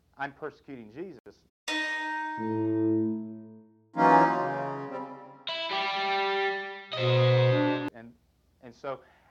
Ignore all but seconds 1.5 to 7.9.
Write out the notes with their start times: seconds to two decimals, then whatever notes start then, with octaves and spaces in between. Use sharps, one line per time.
1.68 D#4
2.39 A2
3.96 E3 F#3 A#3 C#4 D#4 F4
4.40 C#3
4.89 G3 C4
5.49 E4
5.71 G3 G4
6.93 B2 C5 D#5
7.53 D4